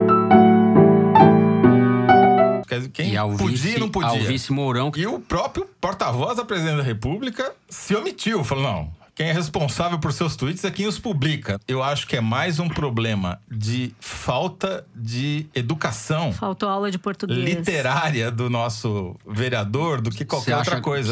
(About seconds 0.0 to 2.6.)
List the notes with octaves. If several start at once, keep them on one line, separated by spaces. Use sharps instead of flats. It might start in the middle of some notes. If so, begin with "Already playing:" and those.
Already playing: A2 F#3 A3
E6
A2 F#3 A3 F#5
A2 E3 G3
A5
A2 E3 G3 G5
B2
G3
B2 G3 F#5
F#5
E5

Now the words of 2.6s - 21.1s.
Quem podia vice, e não podia. Ao vice Mourão. E o próprio porta-voz da presidente da República se omitiu, falou: não, quem é responsável por seus tweets é quem os publica. Eu acho que é mais um problema de falta de educação. Faltou aula de português. Literária do nosso vereador do que qualquer outra coisa.